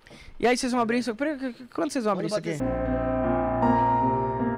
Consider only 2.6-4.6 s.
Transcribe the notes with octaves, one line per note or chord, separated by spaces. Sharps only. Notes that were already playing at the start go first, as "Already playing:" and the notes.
Already playing: A#1 C4
C4
A#2
A#3 A#5
C3
A#3